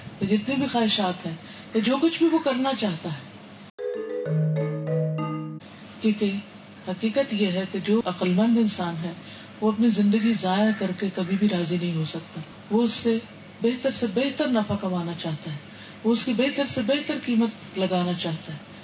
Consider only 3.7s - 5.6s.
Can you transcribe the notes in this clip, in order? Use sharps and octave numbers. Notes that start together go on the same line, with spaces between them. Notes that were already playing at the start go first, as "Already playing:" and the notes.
G#4 B4
A3 D#4 A4
G#4 B4
D#3 A4 C#5
A3 D#4 A4 C#5
D#3 B4 D#5
A3 D#4